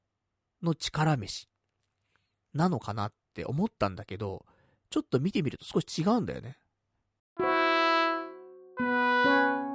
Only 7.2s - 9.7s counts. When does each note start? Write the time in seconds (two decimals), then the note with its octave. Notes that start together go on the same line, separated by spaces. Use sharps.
7.40 E4 F#4 C5
8.80 B3 B4
9.24 C#4 C#5